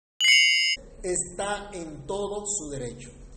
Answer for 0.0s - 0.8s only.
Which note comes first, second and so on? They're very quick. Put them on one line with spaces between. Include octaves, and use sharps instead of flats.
F#7 C7 C#7 F7